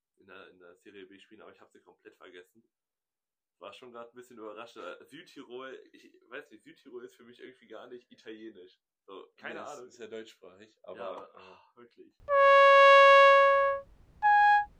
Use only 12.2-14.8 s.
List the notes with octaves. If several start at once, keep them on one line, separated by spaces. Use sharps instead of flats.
C#5
G#5